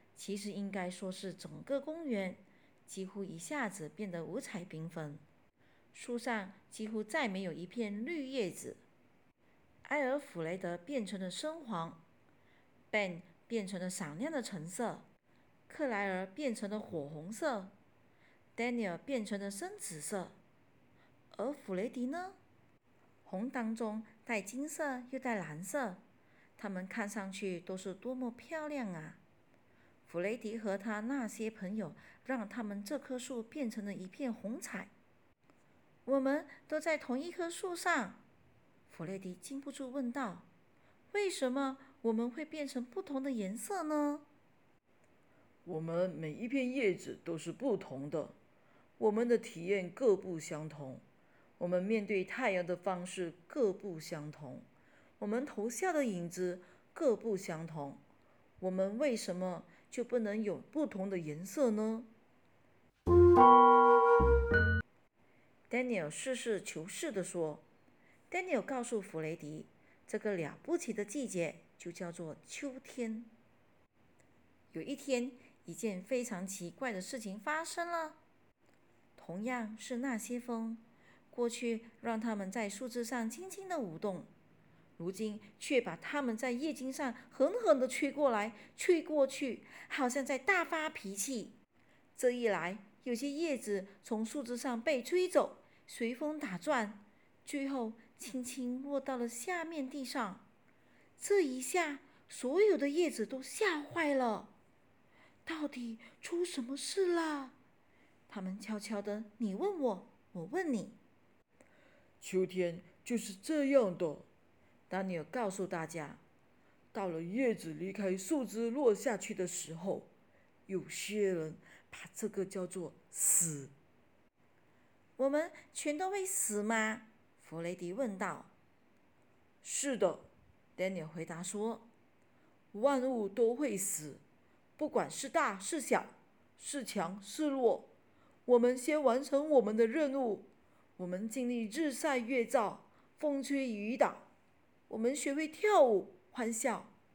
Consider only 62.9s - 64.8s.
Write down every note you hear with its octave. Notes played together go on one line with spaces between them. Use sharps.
F2 F4
B3 A#4 G5 B5 C#6
C2
F2 A3 F#6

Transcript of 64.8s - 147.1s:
？Daniel 实事求是地说。Daniel 告诉弗雷迪。这个了不起的季节就叫做秋天。有一天，一件非常奇怪的事情发生了。同样是那些风，过去让他们在树枝上轻轻的舞动，如今却把他们在叶茎上狠狠的吹过来、吹过去，好像在大发脾气。这一来，有些叶子从树枝上被吹走，随风打转。最后，轻轻落到了下面地上。这一下，所有的叶子都吓坏了。到底出什么事了？他们悄悄的，你问我，我问你。秋天就是这样的。丹尼尔告诉大家，到了叶子离开树枝落下去的时候，有些人把这个叫做死。我们全都会死吗？弗雷迪问道：“是的。”丹尼尔回答说：“万物都会死，不管是大是小，是强是弱。我们先完成我们的任务。我们经历日晒月照，风吹雨打。我们学会跳舞欢笑，